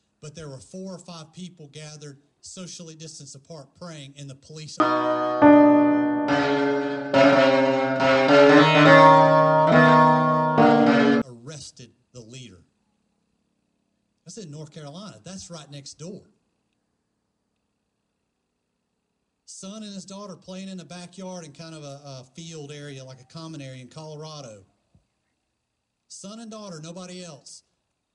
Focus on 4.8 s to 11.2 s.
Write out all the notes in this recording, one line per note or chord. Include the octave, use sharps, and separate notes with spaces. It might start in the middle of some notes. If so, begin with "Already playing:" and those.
Already playing: B2 D#4
D4
C#3
C3 C#4
C#3
C3
C3
C#3
D3
D#3
D3
D#3 C#4
E3
D#3 B3
D3 A#3
C#3